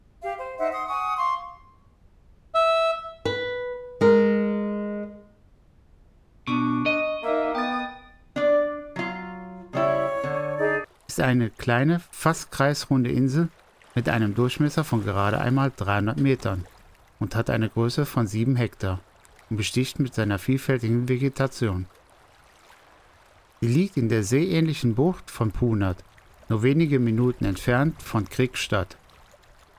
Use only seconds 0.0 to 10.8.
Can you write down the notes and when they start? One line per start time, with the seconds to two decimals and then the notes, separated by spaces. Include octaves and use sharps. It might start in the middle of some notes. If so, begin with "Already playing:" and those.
0.22 G4 F5
0.40 C5
0.58 D#4 C5 E5 F#5
0.73 F#5 C6 D#6
0.88 F#5 G#5 C#6 D#6
1.18 F5 C6 C#6
2.54 E5
3.25 B4
4.01 G#3 A#4
6.47 B2 D4 C#6
6.86 D#5
7.23 A#3 D#4 E5
7.55 B3 G5 D#6 A6
8.36 D4 D5
8.96 F#3 F4
9.73 C#3 G3 E4 C#5
10.23 D3
10.57 D#4 G#4 D5